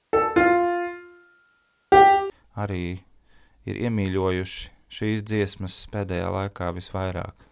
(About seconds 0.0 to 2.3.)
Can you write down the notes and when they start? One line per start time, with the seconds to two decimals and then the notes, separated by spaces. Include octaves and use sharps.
0.13 A4
0.36 F4
1.92 G4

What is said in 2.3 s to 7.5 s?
arī ir iemīļojuši šīs dziesmas pēdējā laikā visvairāk.